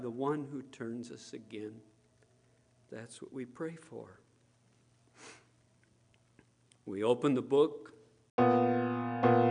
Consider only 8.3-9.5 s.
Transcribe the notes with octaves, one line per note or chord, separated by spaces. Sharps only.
A#2 B3
A#2 B3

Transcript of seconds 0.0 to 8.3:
the one who turns us again. That's what we pray for. We open the book